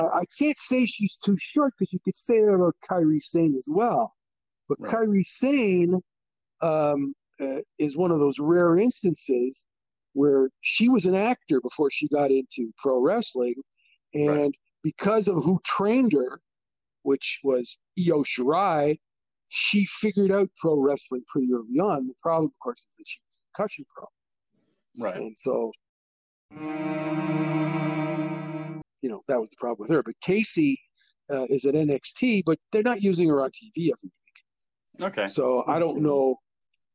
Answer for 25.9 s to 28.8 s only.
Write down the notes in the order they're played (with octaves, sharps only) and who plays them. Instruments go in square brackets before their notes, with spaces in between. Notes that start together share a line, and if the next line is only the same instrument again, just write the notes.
[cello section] D#3 F#3 D#4 E4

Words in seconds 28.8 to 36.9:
you know, that was the problem with her. But Kacy uh, is at NXT, but they're not using her on TV every week. Okay. So I don't know.